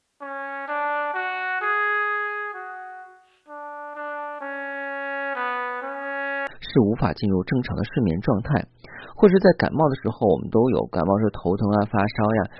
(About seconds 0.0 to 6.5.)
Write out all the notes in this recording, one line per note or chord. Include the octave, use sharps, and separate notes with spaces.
C#4
D4
F#4
G#4
F#4
D4
D4
C#4
B3
C#4